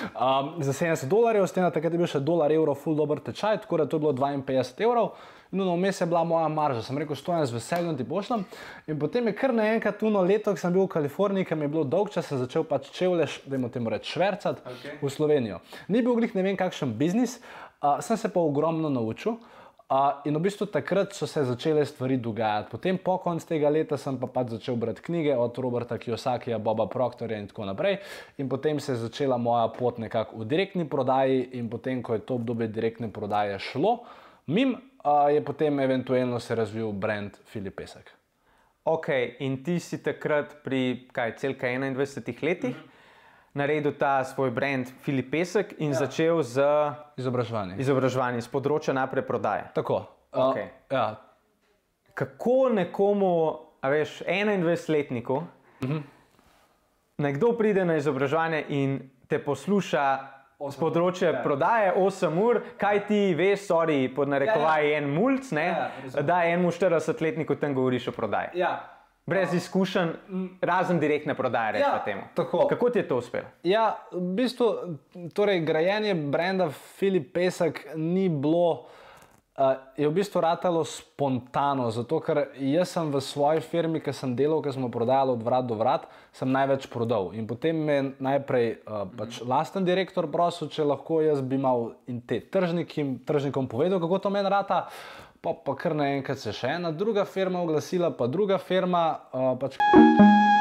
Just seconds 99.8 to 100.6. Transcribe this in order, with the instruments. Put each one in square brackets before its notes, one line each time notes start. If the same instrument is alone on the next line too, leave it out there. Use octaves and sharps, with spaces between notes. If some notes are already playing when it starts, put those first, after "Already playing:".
Already playing: [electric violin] G#5
[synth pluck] A#3 D#4 F#4
[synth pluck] G#3 [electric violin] G#5